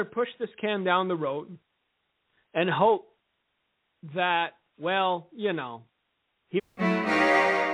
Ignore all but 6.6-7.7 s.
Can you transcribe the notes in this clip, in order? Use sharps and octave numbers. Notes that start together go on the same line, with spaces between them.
F#3 A3 E4
D#4 G4 B4 C#5 D#5 F5